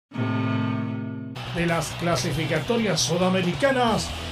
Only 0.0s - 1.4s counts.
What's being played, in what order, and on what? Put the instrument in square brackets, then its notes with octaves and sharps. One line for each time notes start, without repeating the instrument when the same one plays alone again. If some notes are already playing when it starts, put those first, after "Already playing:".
[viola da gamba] A2 C3 D#3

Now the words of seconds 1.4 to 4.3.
de las clasificatorias sudamericanas